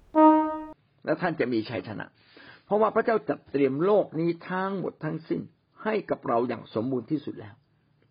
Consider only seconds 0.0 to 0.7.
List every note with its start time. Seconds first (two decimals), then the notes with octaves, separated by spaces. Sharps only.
0.16 D#4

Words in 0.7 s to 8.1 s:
แล้วท่านจะมีชัยชนะเพราะว่าพระเจ้าจัดเตรียมโลกนี้ทั้งหมดทั้งสิ้นให้กับเราอย่างสมบูรณ์ที่สุดแล้ว